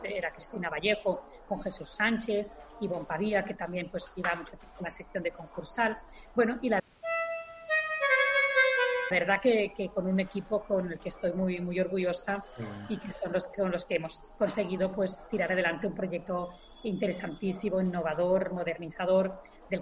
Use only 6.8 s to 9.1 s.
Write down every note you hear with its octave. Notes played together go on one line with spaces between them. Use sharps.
E5
D#5
C#5
C5
C#5
C#5
C5
B4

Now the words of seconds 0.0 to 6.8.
era Cristina Vallejo, con Jesús Sánchez, y Pavía, que también pues lleva mucho tiempo en la sección de concursal. Bueno, y la